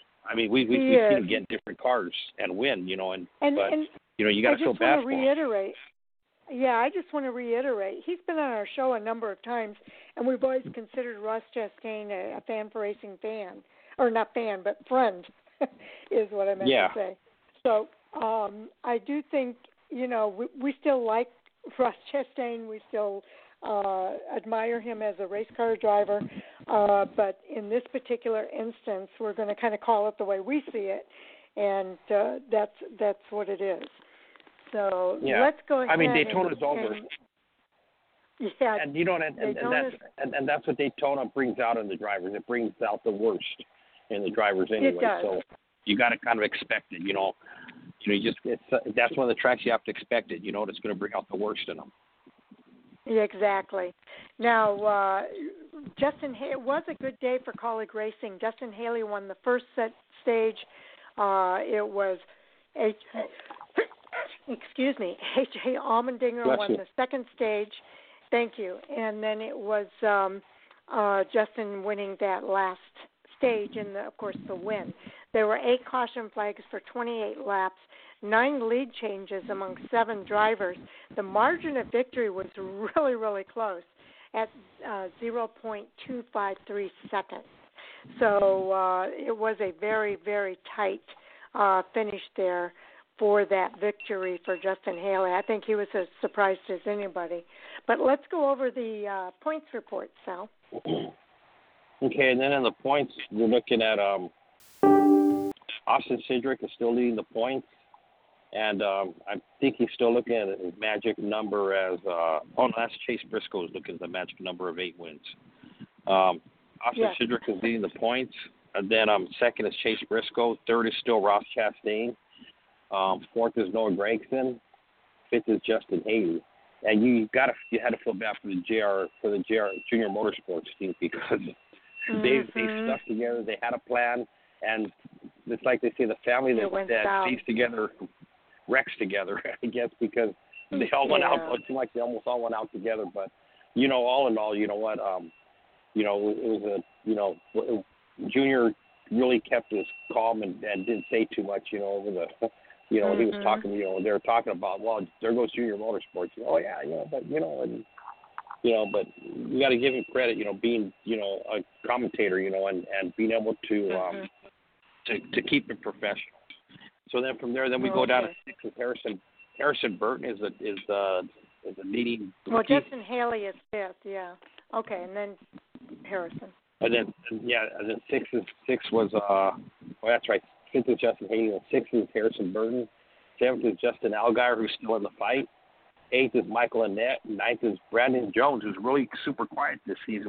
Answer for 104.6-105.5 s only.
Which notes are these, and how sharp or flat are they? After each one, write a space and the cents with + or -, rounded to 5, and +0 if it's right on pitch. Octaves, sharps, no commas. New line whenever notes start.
D4 +0 G4 +0